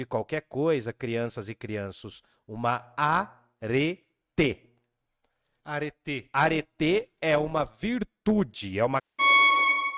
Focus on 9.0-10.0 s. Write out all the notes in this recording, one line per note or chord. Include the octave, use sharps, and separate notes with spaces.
C#6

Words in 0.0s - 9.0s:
qualquer coisa, crianças e crianças, uma arete. Arete. Arete é uma virtude, é uma